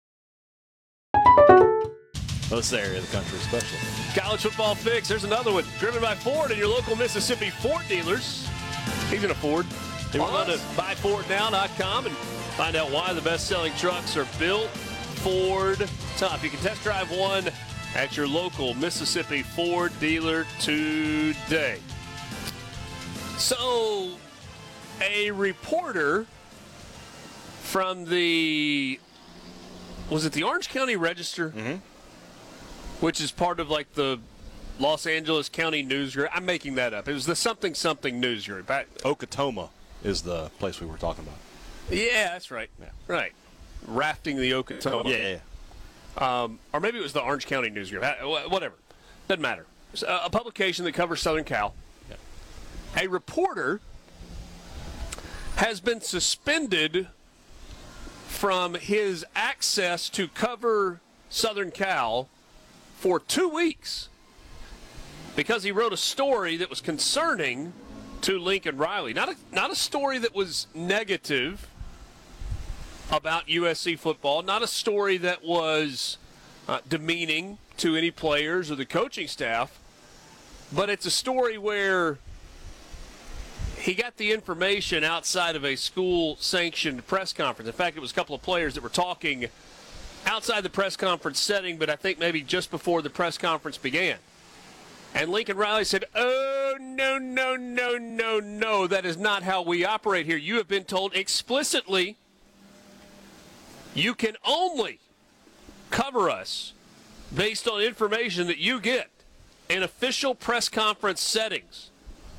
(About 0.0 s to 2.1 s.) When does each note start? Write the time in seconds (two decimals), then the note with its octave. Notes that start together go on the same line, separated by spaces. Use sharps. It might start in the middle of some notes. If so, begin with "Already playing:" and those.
1.14 G#5
1.26 B5
1.38 D5
1.49 F#4
1.61 A4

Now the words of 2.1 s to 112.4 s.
This area of the country, especially. College football fix. There's another one. Driven by Ford and your local Mississippi Ford dealers. He's in a Ford. You want to buyfordnow.com and find out why the best-selling trucks are built Ford Tough. You can test drive one at your local Mississippi Ford dealer today. So, a reporter from the was it the Orange County Register, mm-hmm. which is part of like the Los Angeles County News Group. I'm making that up. It was the something something News Group. I, Okatoma is the place we were talking about. Yeah, that's right. Yeah. Right. Rafting the Okatoma. Yeah, yeah. Um, or maybe it was the Orange County News Group. Whatever. Doesn't matter. It's a, a publication that covers Southern Cal. Yeah. A reporter has been suspended from his access to cover Southern Cal for two weeks because he wrote a story that was concerning to Lincoln Riley. Not a, not a story that was negative about USC football, not a story that was uh, demeaning to any players or the coaching staff, but it's a story where he got the information outside of a school sanctioned press conference. In fact, it was a couple of players that were talking outside the press conference setting, but I think maybe just before the press conference began. And Lincoln Riley said, Oh, no, no, no, no, no. That is not how we operate here. You have been told explicitly you can only cover us based on information that you get in official press conference settings.